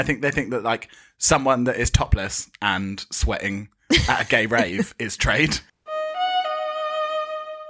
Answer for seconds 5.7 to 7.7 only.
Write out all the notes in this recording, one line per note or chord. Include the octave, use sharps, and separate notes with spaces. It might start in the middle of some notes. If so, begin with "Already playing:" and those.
D#5
F#5
D#5